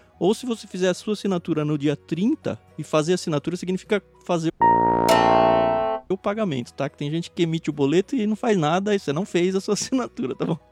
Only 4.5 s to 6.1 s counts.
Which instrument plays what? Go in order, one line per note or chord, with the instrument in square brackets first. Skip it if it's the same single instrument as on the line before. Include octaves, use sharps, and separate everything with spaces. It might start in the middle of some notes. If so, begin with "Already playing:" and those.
[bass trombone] A#1 [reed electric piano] A#5
[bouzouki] A3 C4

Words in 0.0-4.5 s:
ou se você fizer a sua assinatura no dia 30, e fazer assinatura significa fazer